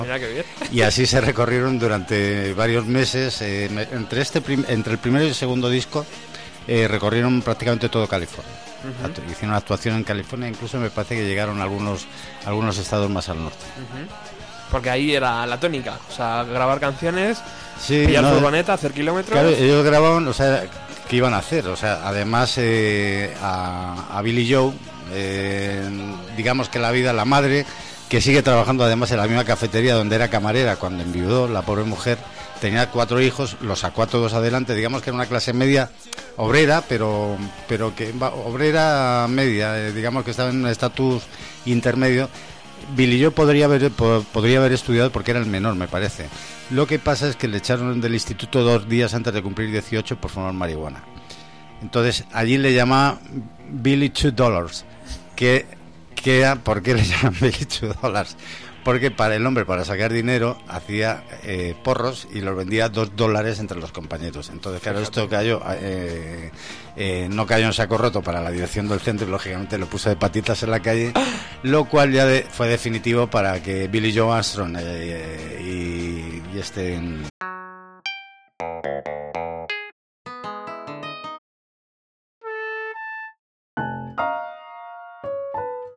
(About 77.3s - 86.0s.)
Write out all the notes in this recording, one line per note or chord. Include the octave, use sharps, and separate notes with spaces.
F#3
G5
E2
C#2
D2
E2
G#4
B3
G#3
E4
D3
D#5
D#4
A4
A5
F1 G#5 A5 F#6
D#5 F5 A#5 C#6 D#6 F6
C#5
B4 A5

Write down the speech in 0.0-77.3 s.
Mira qué bien. Y así se recorrieron durante varios meses, eh, entre este entre el primero y el segundo disco eh, recorrieron prácticamente todo California. Hicieron actuación en California, incluso me parece que llegaron a algunos algunos estados más al norte. Porque ahí era la tónica. O sea, grabar canciones, Sí, pillar no, furgoneta, hacer kilómetros. Claro, ellos grababan, o sea, ¿qué iban a hacer? O sea, además eh, a, a Billy Joe, eh, digamos que la vida, la madre, que sigue trabajando además en la misma cafetería donde era camarera cuando enviudó, la pobre mujer, tenía cuatro hijos, los sacó a todos adelante, digamos que era una clase media obrera, pero, pero que obrera media, eh, digamos que estaba en un estatus intermedio. Billy Joe podría haber, po- podría haber estudiado porque era el menor, me parece. Lo que pasa es que le echaron del instituto dos días antes de cumplir 18 por fumar marihuana. Entonces allí le llama Billy Two Dollars. Que, ¿Por qué le llaman Billy Two Dollars? Porque para el hombre, para sacar dinero, hacía eh, porros y los vendía dos dólares entre los compañeros. Entonces, claro, esto cayó, eh, eh, no cayó en saco roto para la dirección del centro y lógicamente lo puso de patitas en la calle, lo cual ya de- fue definitivo para que Billy Joe Armstrong eh, y, y este